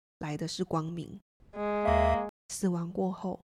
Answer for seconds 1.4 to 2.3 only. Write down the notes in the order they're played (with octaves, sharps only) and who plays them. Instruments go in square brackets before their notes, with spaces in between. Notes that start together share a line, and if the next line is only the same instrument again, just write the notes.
[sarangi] G#3
[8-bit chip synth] D#2 E5 [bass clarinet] A#3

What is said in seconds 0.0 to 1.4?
来的是光明，